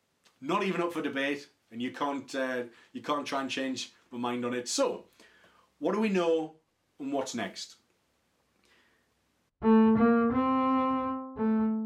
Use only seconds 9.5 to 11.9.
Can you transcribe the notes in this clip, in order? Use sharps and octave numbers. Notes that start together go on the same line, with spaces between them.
A3
A#3
C4
A3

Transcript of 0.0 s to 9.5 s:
not even up for debate, and you can't uh, you can't try and change my mind on it. So, what do we know, and what's next?